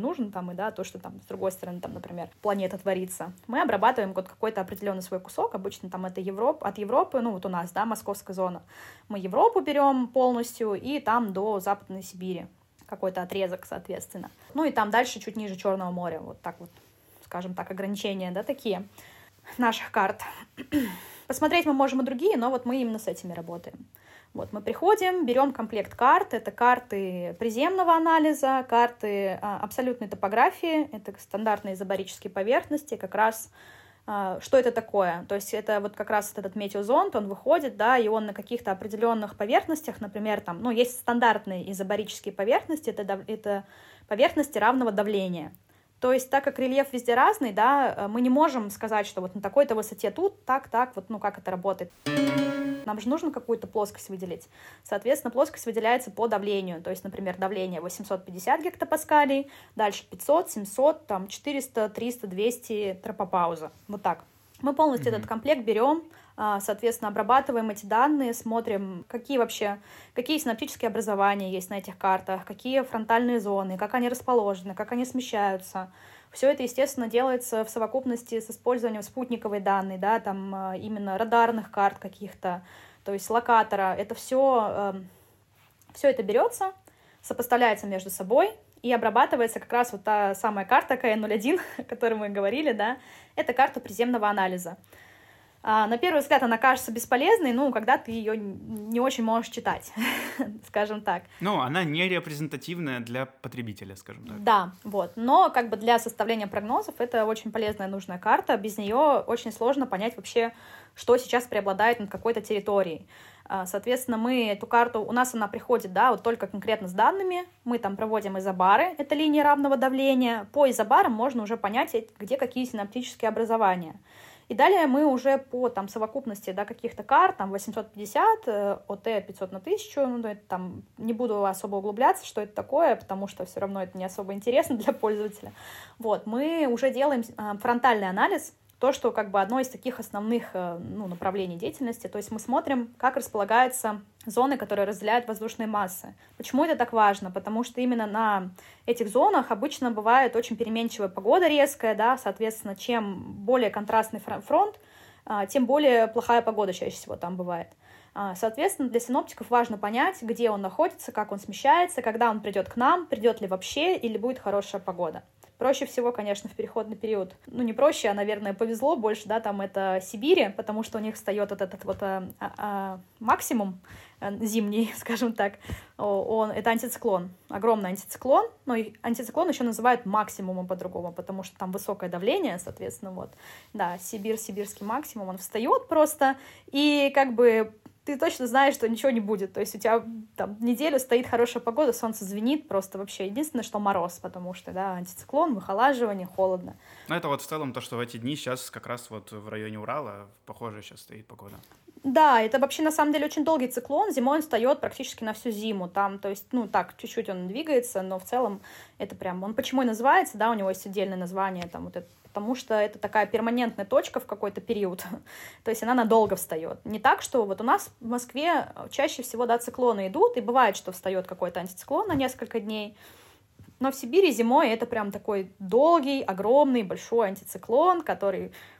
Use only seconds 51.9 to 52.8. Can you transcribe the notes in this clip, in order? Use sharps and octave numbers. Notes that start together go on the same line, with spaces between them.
D3
C#4
C#3
C#4